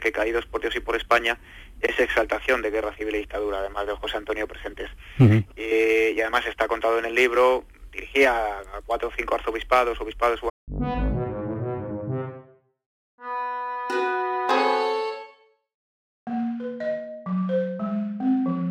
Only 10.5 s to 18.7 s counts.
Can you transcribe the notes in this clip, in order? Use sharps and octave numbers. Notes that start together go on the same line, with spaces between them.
G1
B3
G#1
B2
G#2
A2
B2
G#2
G#2
C3
B3
F#4 B4
C4 G#4 A4 C#5
A#3
B4
D#5
F#3
C5
G#3
C4
F3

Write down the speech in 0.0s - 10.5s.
que caídos por Dios y por España es exaltación de guerra civil y dictadura, además de José Antonio Presentes. y, además está contado en el libro, dirigía a cuatro o cinco arzobispados, obispados o